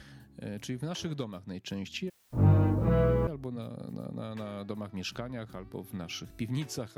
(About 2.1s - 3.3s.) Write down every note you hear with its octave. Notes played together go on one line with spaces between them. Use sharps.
G1 D#3
B1 E3 G#3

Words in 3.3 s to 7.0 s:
albo na, na, na, na, domach mieszkaniach, albo w naszych piwnicach,